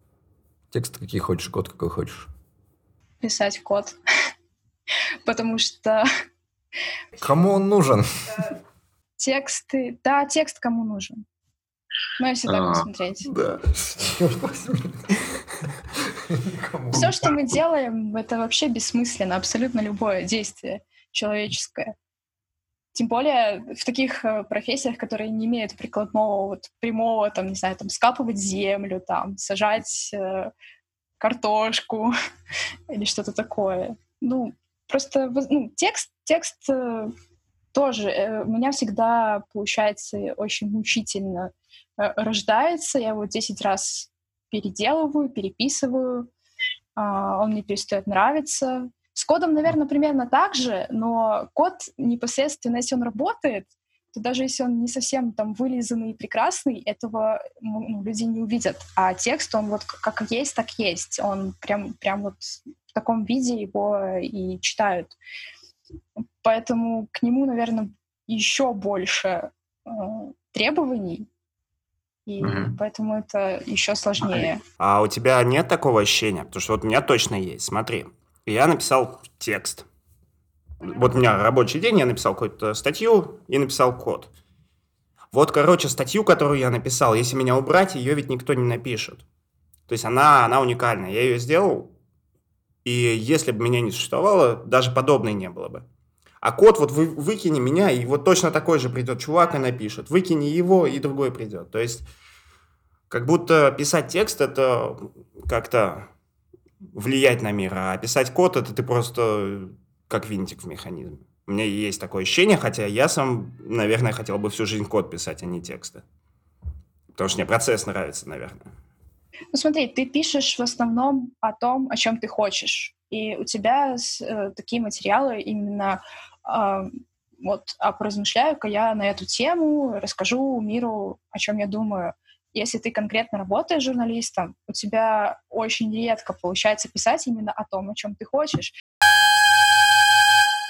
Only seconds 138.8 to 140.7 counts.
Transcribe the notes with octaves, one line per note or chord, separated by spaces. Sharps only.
G#5 G6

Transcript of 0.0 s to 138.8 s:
Тексты какие хочешь, код какой хочешь. Писать код. Потому что Кому он нужен? тексты... Да, текст кому нужен. Ну, если так А. посмотреть. Да. Все, что мы делаем, это вообще бессмысленно. Абсолютно любое действие человеческое. Тем более в таких э, профессиях, которые не имеют прикладного, вот, прямого, там, не знаю, там, скапывать землю, там, сажать э, картошку или что-то такое. Ну, просто ну, текст, текст э, тоже э, у меня всегда получается очень мучительно э, рождается. Я его 10 раз переделываю, переписываю, а, он мне перестает нравиться. С кодом, наверное, примерно так же, но код непосредственно, если он работает, то даже если он не совсем там вылизанный и прекрасный, этого ну, люди не увидят. А текст, он вот как есть, так есть. Он прям, прям вот в таком виде его и читают. Поэтому к нему, наверное, еще больше э, требований, и Мгм. поэтому это еще сложнее. А у тебя нет такого ощущения? Потому что вот у меня точно есть. Смотри, я написал текст. Вот у меня рабочий день, я написал какую-то статью и написал код. Вот, короче, статью, которую я написал, если меня убрать, ее ведь никто не напишет. То есть она, она уникальная. Я ее сделал, и если бы меня не существовало, даже подобной не было бы. А код вот вы, выкини меня, и вот точно такой же придет чувак и напишет. Выкини его, и другой придет. То есть как будто писать текст это как-то влиять на мир, а писать код это ты просто как винтик в механизме. У меня есть такое ощущение, хотя я сам, наверное, хотел бы всю жизнь код писать, а не тексты. Потому что мне процесс нравится, наверное. Ну смотри, ты пишешь в основном о том, о чем ты хочешь. И у тебя э, такие материалы именно а, вот, а поразмышляю-ка я на эту тему, расскажу миру, о чем я думаю. Если ты конкретно работаешь журналистом, у тебя очень редко получается писать именно о том, о чем ты хочешь.